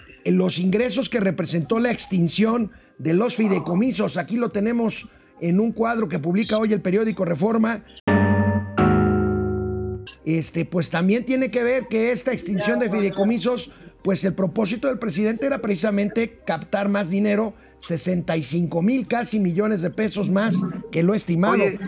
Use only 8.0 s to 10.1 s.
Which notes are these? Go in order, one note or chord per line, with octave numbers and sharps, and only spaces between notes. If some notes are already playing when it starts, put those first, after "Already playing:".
G2 G#3 A3 D5 A#5 A6
D#2 G#2 F#4 E6 F6